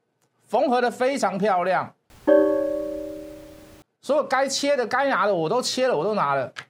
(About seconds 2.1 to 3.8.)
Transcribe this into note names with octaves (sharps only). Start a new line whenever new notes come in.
D#4 G4 C#5 D5 C#6